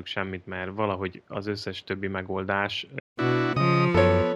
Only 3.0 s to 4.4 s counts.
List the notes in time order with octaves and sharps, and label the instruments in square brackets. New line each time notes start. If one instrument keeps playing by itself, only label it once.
[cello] B2 [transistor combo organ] D4 E4 F#4
[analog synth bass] C#3 [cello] F3 [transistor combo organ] D#5 D#6
[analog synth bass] F#2 [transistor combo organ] B3 [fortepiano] A4 C#5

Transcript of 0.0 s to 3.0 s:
semmit, mert valahogy az összes többi megoldás